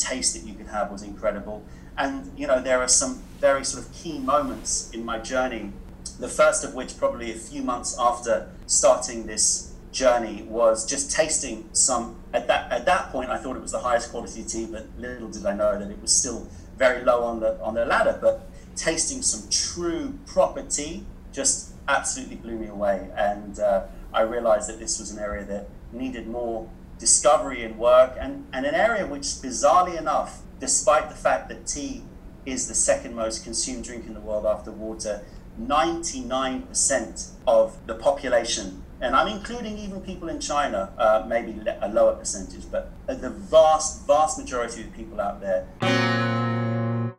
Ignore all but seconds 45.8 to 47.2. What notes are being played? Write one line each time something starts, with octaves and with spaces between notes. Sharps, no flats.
A#2 F#3 C4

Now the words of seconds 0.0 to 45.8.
taste that you could have was incredible, and you know there are some very sort of key moments in my journey the first of which, probably a few months after starting this journey, was just tasting some. At that at that point, I thought it was the highest quality tea, but little did I know that it was still very low on the on the ladder. But tasting some true proper tea just absolutely blew me away, and uh, I realized that this was an area that needed more discovery and work, and, and an area which, bizarrely enough, despite the fact that tea is the second most consumed drink in the world after water, 99% of the population, and I'm including even people in China, uh, maybe a lower percentage, but the vast, vast majority of people out there